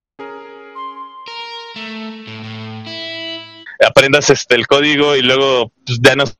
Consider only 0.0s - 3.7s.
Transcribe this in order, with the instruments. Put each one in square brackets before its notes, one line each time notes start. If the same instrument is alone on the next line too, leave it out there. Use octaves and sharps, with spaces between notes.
[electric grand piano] C#4 G#4 A#4
[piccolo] C6
[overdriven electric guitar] A#4
A3
A2
A2
E4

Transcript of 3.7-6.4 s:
aprendas este, el código y luego pues, ya no